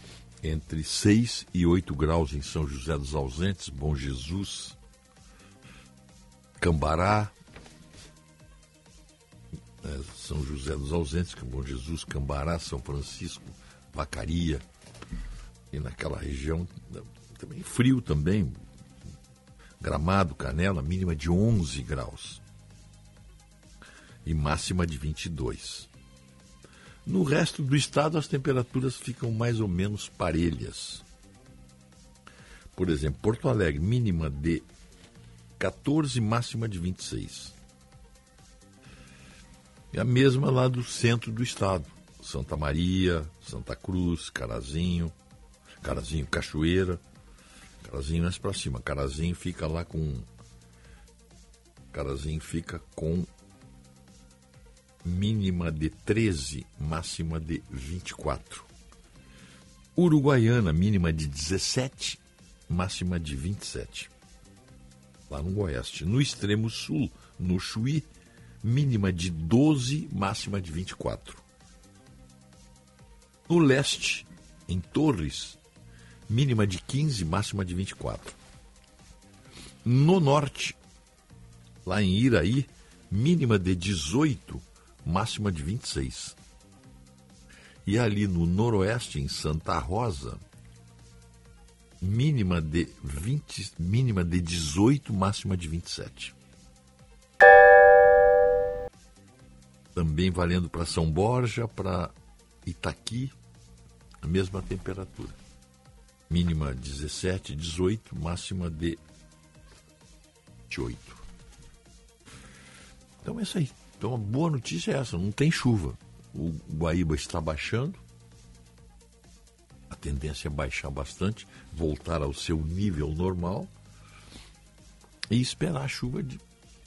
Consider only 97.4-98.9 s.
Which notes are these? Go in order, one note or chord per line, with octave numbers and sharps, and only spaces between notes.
B4 D5 G5 G#6 A6